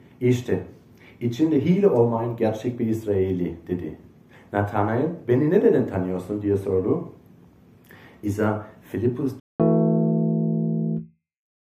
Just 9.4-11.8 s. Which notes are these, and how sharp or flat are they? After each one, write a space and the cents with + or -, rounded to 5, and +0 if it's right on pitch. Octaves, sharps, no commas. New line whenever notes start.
E3 -15 A3 +20 F#4 -10